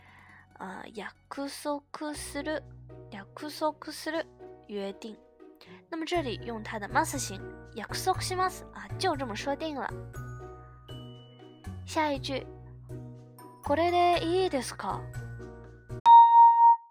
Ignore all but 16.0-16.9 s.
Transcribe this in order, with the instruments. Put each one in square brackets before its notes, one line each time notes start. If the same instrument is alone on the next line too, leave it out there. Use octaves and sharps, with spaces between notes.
[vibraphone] A#5